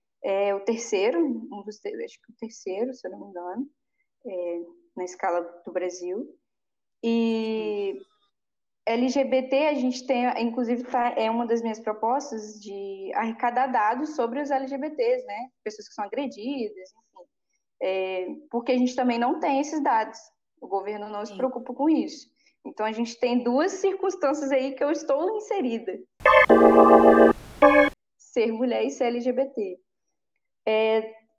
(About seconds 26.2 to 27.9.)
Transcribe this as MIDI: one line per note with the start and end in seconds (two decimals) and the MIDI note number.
26.26 26.44 72
26.26 26.44 74
26.26 26.44 75
26.26 26.44 81
26.26 26.44 84
26.26 26.44 85
26.49 27.31 58
26.49 27.31 64
26.49 27.31 67
26.49 27.31 68
26.49 27.31 72
26.49 27.31 74
27.62 27.88 62
27.62 27.88 72
27.62 27.88 74
27.62 27.88 80
27.62 27.88 85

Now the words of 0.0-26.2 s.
é o terceiro, um dos, acho que o terceiro, se eu não me engano, é, na escala do Brasil. E LGBT, a gente tem, inclusive, tá, é uma das minhas propostas de arrecadar dados sobre os LGBTs, né? Pessoas que são agredidas, enfim. É, porque a gente também não tem esses dados. O governo não se Sim. preocupa com isso. Então a gente tem duas circunstâncias aí que eu estou inserida: